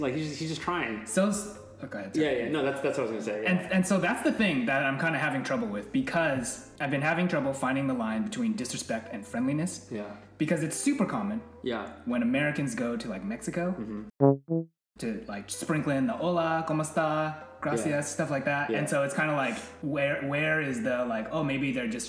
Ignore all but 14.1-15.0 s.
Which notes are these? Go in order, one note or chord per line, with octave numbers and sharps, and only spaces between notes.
C#3
E3